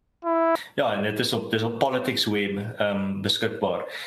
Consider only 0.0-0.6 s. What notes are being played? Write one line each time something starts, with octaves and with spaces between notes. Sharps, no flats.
E4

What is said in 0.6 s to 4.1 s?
Ja, en dit is op dis op politics web ehm um, beskikbaar.